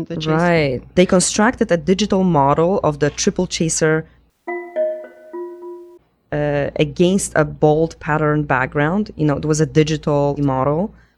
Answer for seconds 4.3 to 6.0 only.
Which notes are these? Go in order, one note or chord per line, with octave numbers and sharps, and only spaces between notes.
F4 F5
C5 D#5
C5
F4
F4